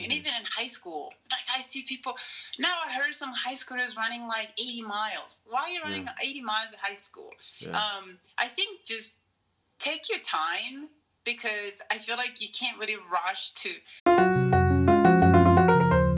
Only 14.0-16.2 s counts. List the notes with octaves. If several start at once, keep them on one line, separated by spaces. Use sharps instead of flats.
F4
F#3 F#4
C3
F2 F#4
C#4
G#3 F4
F3 F#4
F#2 F#4
F4
C4
F4
F3 F#4
A#4
C#3
A#4
D#2 C5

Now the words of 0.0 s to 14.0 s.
Mm-hmm. And even in high school, like I see people now. I heard some high schoolers running like 80 miles. Why are you running yeah. 80 miles at high school? Yeah. Um, I think just take your time because I feel like you can't really rush to,